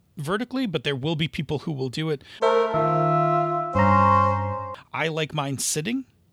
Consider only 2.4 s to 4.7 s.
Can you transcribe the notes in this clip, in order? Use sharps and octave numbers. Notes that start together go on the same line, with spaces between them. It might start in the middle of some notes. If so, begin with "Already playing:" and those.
A3 A#4 C5 E5
D#3 F4 E5
G2 C#4 C5 A#5